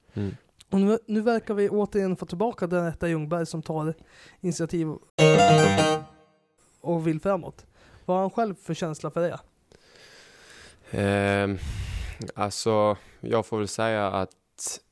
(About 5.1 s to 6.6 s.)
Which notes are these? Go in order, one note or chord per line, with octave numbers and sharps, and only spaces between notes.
D#3 C#5
G2 F5
D#3
G5
G2
D#3 G5